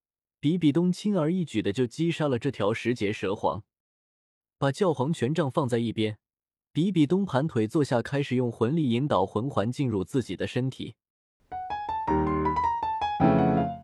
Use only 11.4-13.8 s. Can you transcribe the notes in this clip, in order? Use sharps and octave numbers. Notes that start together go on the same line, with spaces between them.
F#5
G#5
A5
D#2 D#3 G3 A#5
C6
B5
B5
A#5
A5
G#5
F2 C#3 E3 A3 G5
F#5
F5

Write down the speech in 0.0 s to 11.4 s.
比比东轻而易举的就击杀了这条十节蛇皇。把教皇权杖放在一边，比比东盘腿坐下，开始用魂力引导魂环进入自己的身体。